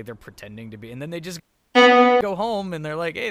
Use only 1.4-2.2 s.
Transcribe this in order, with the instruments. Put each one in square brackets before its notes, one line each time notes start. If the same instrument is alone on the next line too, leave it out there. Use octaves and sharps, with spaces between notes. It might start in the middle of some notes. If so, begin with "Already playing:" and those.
[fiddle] B3